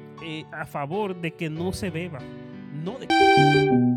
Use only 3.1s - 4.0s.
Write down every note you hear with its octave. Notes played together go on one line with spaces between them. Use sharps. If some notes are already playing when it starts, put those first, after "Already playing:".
Already playing: E4 G5
G4
D3
G4
B2